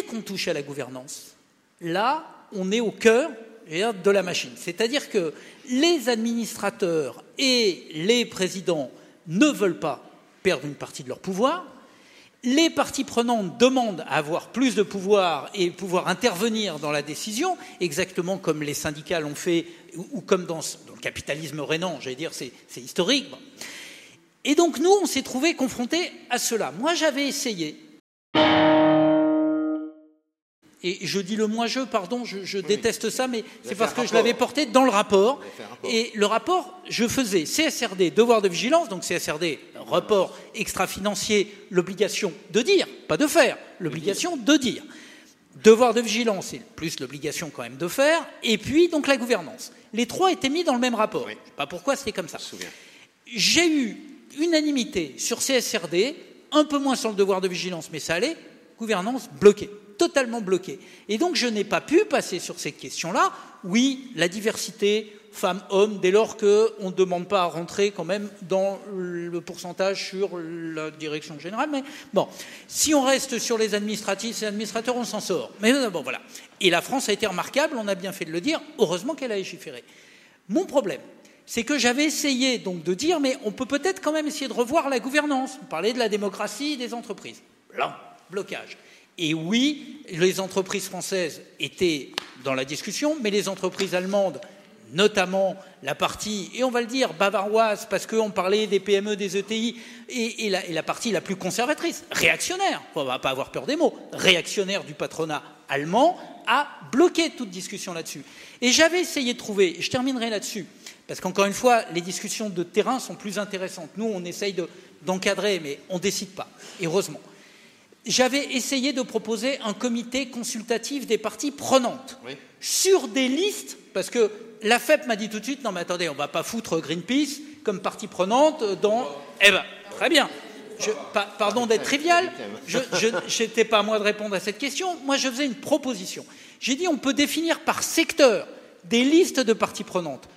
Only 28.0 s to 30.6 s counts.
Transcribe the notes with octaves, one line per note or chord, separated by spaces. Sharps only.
D#4 A#4 D5 D#5 F#5 G#5